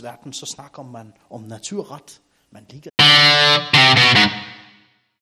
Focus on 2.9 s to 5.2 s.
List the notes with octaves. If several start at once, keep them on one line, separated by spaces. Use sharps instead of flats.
D3
D3
C3
B2
G#2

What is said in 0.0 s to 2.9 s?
verden, så snakker man om naturret. Man ligger